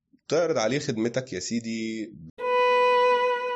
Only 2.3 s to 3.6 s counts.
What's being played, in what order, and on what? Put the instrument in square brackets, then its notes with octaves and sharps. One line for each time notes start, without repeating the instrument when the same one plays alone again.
[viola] B4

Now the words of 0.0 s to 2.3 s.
تعرض عليه خدمتك يا سيدي